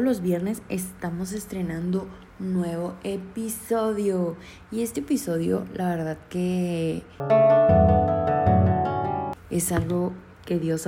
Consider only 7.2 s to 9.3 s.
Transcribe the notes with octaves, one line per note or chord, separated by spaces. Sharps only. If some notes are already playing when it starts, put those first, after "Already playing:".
Already playing: C#3 D4
A3
D4
E2 G2 B3
B3
E4
D3
F#2 A2 F#3
D3
C#4
G3